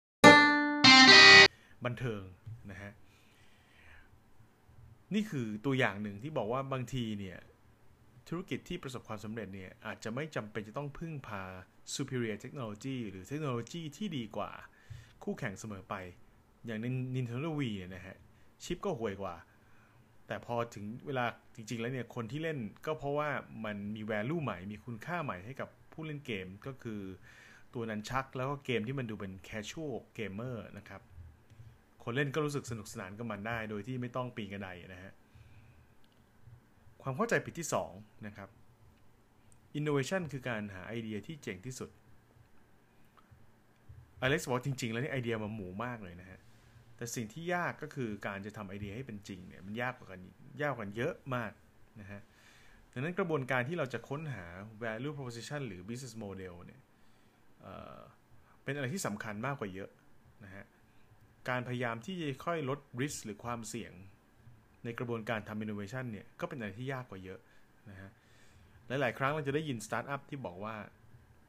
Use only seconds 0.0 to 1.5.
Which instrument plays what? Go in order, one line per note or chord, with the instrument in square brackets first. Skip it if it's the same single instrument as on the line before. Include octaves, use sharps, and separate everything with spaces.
[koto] D4
[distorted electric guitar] C4
G4 D#5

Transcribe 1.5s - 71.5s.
บันเทิงนะฮะนี่คือตัวอย่างหนึ่งที่บอกว่าบางทีเนี่ยธุรกิจที่ประสบความสำเร็จเนี่ยอาจจะไม่จำเป็นจะต้องพึ่งพา superior technology หรือเทคโนโลยีที่ดีกว่า คู่แข่งเสมอไปอย่าง Nintendo Wii เนี่ยนะฮะ ชิปก็ห่วยกว่าแต่พอถึงเวลาจริง ๆ แล้วเนี่ยคนที่เล่นก็เพราะว่า มันมี value ใหม่ มีคุณค่าใหม่ให้กับผู้เล่นเกมก็คือ ตัวนั้นชัก แล้วก็เกมที่มันดูเป็น casual gamer นะครับ คนเล่นก็รู้สึกสนุกสนานกับมันได้ โดยที่ไม่ต้องปีนกระไดนะฮะ ความเข้าใจผิดที่2นะครับ innovation คือการหาไอเดียที่เจ๋งที่สุด อเล็กซ์บอกจริง ๆ แล้วนี่ไอเดียมันหมูมากเลยนะฮะแต่สิ่งที่ยากก็คือการจะทำไอเดียให้เป็นจริงเนี่ยมันยากกว่ากันยากกว่าเยอะมากนะฮะดังนั้นกระบวนการที่เราจะค้นหา value proposition หรือ business model เนี่ย เป็นอะไรที่สำคัญมากกว่าเยอะนะฮะ การพยายามที่จะค่อยลด risk หรือความเสี่ยง ในกระบวนการทำ innovation เนี่ยก็เป็นอะไรที่ยากกว่าเยอะ นะฮะหลาย ๆ ครั้งเราจะได้ยินสตาร์ทอัพที่บอกว่า